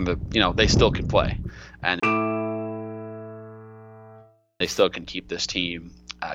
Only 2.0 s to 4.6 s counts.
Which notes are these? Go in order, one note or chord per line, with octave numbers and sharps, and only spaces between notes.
A2 E4 D6 D7 E7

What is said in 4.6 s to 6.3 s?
they still can keep this team uh,